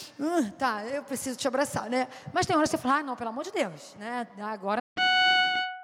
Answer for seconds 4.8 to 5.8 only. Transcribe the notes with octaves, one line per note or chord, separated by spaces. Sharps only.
F#5